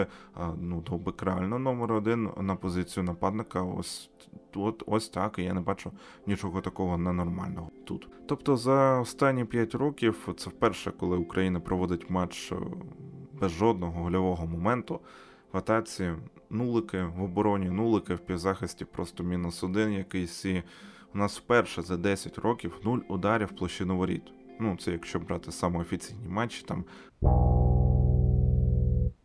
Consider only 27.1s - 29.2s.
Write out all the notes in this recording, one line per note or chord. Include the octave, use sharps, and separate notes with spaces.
E1 B1